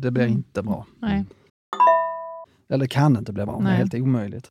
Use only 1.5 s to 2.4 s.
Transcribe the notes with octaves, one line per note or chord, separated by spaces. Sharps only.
D#6
B5
E5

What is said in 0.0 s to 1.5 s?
Det blir mm. inte bra. Nej.